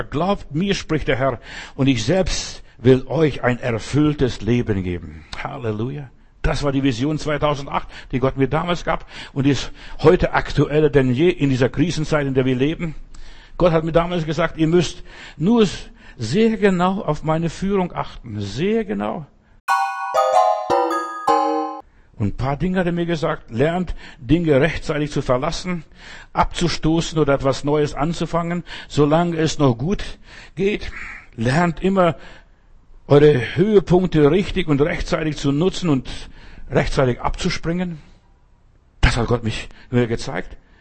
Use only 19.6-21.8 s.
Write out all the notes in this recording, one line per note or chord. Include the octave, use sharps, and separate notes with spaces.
G5 A#5 B5 C#6 F#6 D#7
C5 D#5 E5 G5 D#6
D#5 E5 F#5 G#5 C6
E4 F4 B4 C#5 G5 B5
D#6 G#6
D#4 A#4 C#5 G5 G#5 C6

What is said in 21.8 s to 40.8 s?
Und ein paar Dinge hat er mir gesagt, lernt Dinge rechtzeitig zu verlassen, abzustoßen oder etwas Neues anzufangen, solange es noch gut geht. Lernt immer eure Höhepunkte richtig und rechtzeitig zu nutzen und rechtzeitig abzuspringen. Das hat Gott mich mir gezeigt.